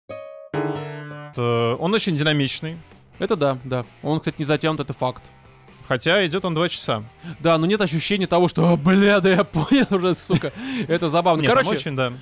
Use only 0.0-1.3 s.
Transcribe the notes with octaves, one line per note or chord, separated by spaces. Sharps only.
C#5 D#5
D3 D#3 E4 G#4
D4 A#4 E5
D5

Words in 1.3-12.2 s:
э, он очень динамичный, Это да, да. Он, кстати, не затянут, это факт. Хотя идет он два часа. Да, но нет ощущения того, что, «А, бля, да я понял уже, сука. Это забавно. Нет, Короче, очень, да.